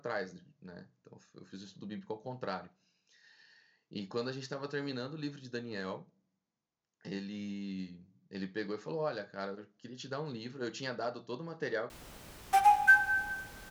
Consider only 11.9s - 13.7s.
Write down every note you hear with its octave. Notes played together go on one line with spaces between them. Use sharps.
G5
G#5
G6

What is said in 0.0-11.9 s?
trás, né? Então eu fiz o estudo bíblico ao contrário. E quando a gente estava terminando o livro de Daniel, ele ele pegou e falou: Olha, cara, eu queria te dar um livro. Eu tinha dado todo o material